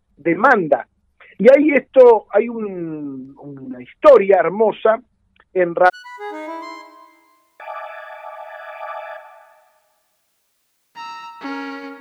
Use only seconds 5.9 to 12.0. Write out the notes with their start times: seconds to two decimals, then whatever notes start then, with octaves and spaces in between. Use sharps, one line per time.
5.93 F#6
6.05 B5
6.19 G#4
6.32 D#4
6.47 E4
6.62 C6
7.60 D#5 E5 F#5 G#5 A5 D6
10.95 A#5 E6
11.40 C#4 A#4